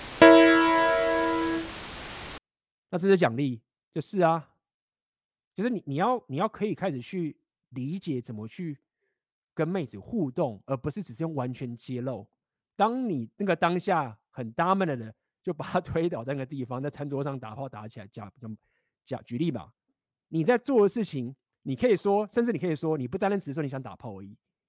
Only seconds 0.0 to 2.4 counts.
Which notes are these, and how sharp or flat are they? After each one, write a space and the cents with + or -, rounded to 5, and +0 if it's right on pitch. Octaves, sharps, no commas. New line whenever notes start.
E4 -5 A#4 +0 C#5 -5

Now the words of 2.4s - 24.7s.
那这是奖励，就是啊，就是你你要你要可以开始去理解怎么去跟妹子互动，而不是只是用完全揭露。当你那个当下很 dominant 的。就把他推倒在那个地方，在餐桌上打炮打起来，假假举例吧。你在做的事情，你可以说，甚至你可以说，你不单单只是说你想打炮而已。